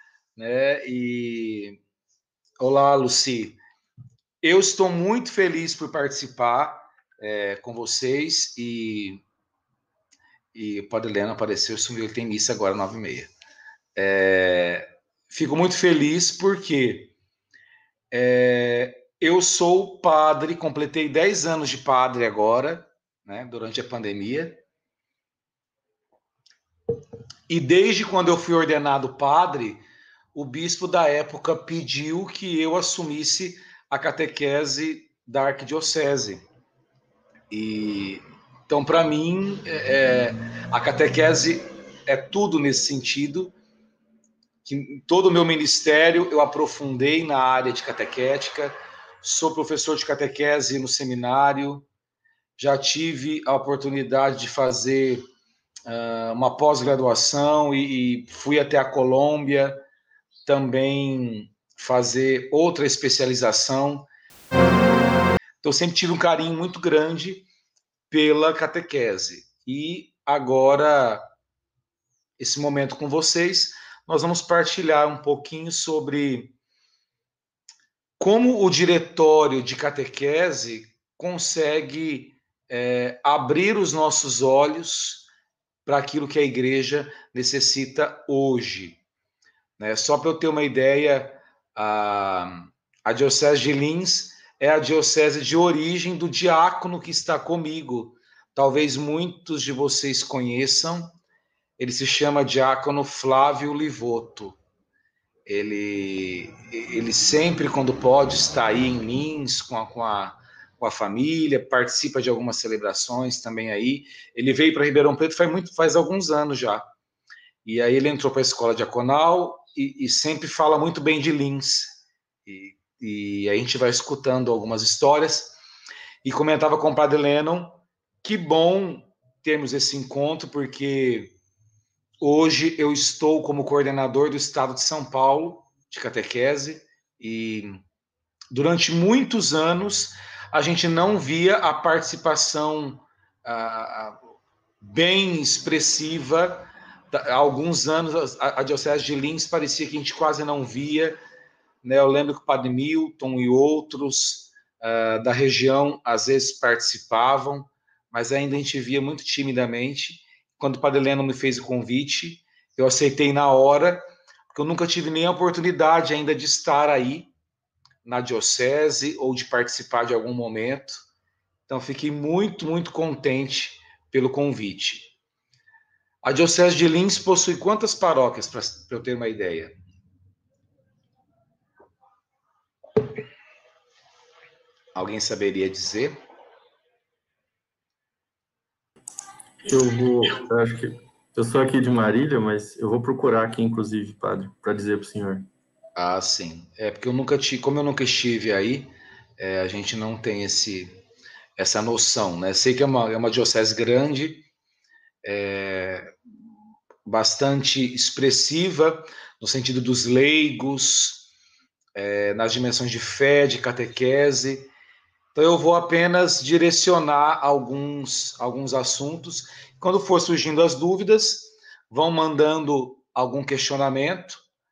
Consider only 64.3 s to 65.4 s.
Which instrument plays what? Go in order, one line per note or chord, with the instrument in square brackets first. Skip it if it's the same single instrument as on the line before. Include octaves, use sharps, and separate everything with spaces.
[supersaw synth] F2 C3 F#3 A#3 C5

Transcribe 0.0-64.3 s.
né? E olá, Luci. Eu estou muito feliz por participar é, com vocês e e o Padre Helena apareceu, sumiu, ele tem missa agora, nove e meia. É, fico muito feliz porque é, eu sou padre, completei 10 anos de padre agora, né, durante a pandemia. E desde quando eu fui ordenado padre, o bispo da época pediu que eu assumisse a catequese da arquidiocese. E então, para mim, é, é, a catequese é tudo nesse sentido. Que todo o meu ministério eu aprofundei na área de catequética sou professor de catequese no seminário, já tive a oportunidade de fazer uh, uma pós-graduação e, e, fui até a Colômbia também fazer outra especialização.